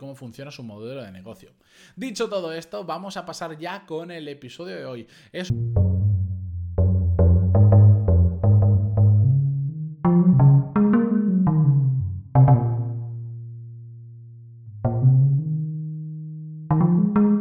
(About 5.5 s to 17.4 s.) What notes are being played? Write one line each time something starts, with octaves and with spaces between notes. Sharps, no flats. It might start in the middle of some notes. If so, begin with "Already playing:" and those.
Already playing: A#2
F#2
G#2
F#2
F2
F2
F#2
F2
F2
F#2
G#2
G#2
F2
G#2
G#2
F#2
G#2
G#2
C3
C#3
D#3
F3
F#3
C3
C#3
G#3
A#3
G#3
F#3
D#3
C#3
C3
F#2
C3
C3
A#2
G#2
A#2
C3
C#3
D#3
D#3
F3
G#3
G#3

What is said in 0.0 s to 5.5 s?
cómo funciona su modelo de negocio. Dicho todo esto, vamos a pasar ya con el episodio de hoy. Es